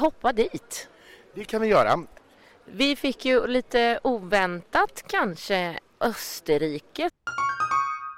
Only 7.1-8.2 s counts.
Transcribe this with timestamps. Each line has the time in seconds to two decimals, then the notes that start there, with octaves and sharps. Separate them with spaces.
7.27 F6
7.38 C#6
7.49 G6
7.60 D#6
7.71 C#6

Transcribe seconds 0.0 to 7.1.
hoppa dit? Det kan vi göra. Vi fick ju lite oväntat kanske Österrike